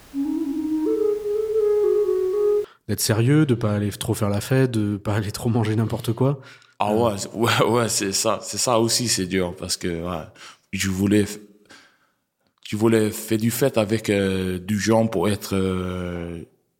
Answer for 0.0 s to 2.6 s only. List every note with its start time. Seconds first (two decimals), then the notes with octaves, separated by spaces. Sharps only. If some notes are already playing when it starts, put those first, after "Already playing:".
0.14 C#4
0.25 D#4
0.37 E4
0.46 C#4
0.53 D#4
0.70 D#4
0.86 A4
0.98 G#4
1.23 G#4
1.35 A4
1.54 A4
1.60 G#4
1.84 F#4
1.95 G#4
2.06 F#4
2.33 G#4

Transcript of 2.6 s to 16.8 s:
d'être sérieux, de pas aller trop faire la fête, de pas aller trop manger n'importe quoi? Ah ouais, c'est- ouais, ouais, c'est ça, c'est ça aussi, c'est dur parce que ouais, je voulais, je voulais faire du fête avec euh, du gens pour être euh,